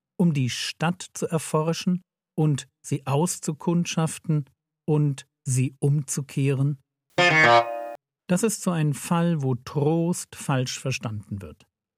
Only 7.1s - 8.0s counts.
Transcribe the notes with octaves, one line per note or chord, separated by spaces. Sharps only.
F3
D#3
A#2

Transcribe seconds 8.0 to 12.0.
Das ist so ein Fall, wo Trost falsch verstanden wird.